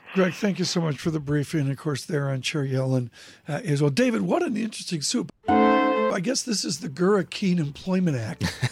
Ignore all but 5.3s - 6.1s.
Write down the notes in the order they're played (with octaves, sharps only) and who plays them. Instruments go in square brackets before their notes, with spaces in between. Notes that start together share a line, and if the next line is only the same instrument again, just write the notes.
[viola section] A3 C5 [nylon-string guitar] C#4 D#4 F#5